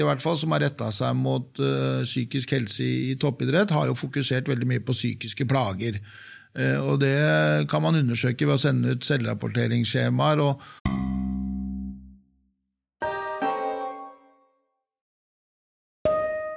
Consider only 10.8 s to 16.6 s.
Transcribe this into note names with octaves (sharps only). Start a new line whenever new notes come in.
C2
G4 D#5 A#5 G6
C#4 A4 B4 C5 G5 C#6
D#5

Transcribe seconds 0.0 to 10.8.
i hvert fall, som har retta seg mot uh, psykisk helse i, toppidrett, har jo fokusert veldig mye på psykiske plager. Eh, og Det kan man undersøke ved å sende ut selvrapporteringsskjemaer, og,